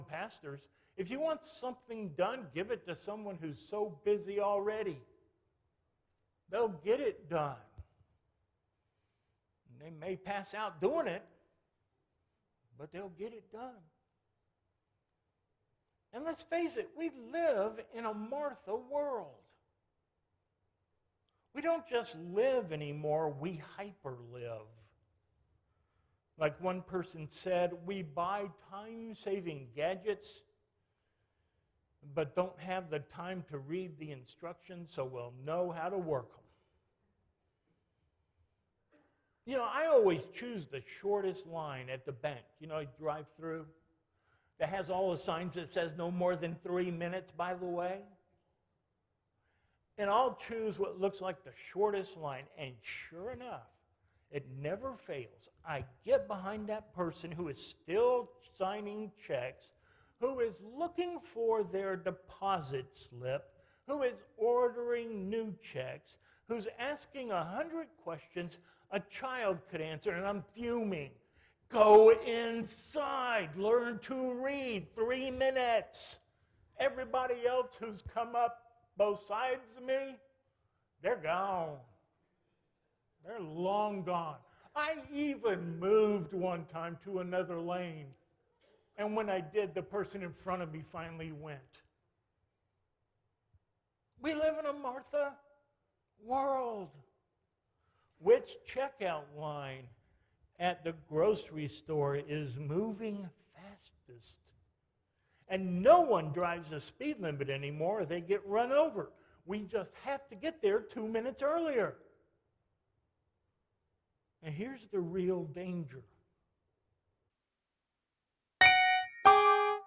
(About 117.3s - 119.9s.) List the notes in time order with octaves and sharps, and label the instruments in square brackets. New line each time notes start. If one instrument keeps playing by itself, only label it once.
[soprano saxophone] F#5 [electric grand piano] A#6 C#7 D7
[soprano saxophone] G#4 [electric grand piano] G5 D6